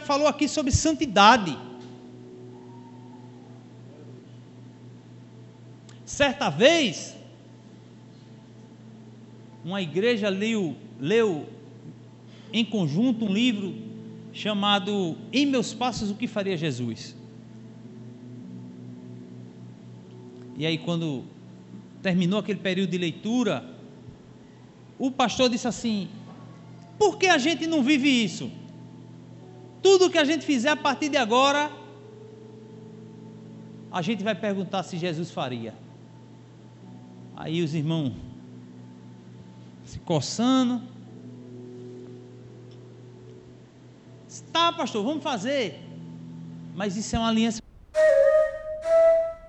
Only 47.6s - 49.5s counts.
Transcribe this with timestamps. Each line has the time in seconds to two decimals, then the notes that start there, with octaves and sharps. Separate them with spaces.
47.95 D#5
48.10 C#5
48.24 D#5
48.84 E5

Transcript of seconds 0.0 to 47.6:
falou aqui sobre santidade. Certa vez, uma igreja leu, leu em conjunto um livro chamado Em Meus Passos o que faria Jesus. E aí, quando terminou aquele período de leitura, o pastor disse assim: por que a gente não vive isso? Tudo que a gente fizer a partir de agora, a gente vai perguntar se Jesus faria. Aí os irmãos se coçando, Tá, pastor, vamos fazer. Mas isso é uma aliança